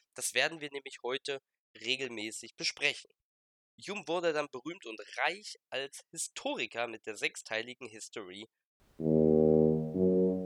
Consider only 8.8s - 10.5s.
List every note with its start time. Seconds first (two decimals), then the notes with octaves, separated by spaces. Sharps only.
9.00 D#2
9.94 F#2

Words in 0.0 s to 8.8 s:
Das werden wir nämlich heute regelmäßig besprechen. Hume wurde dann berühmt und reich als Historiker mit der sechsteiligen History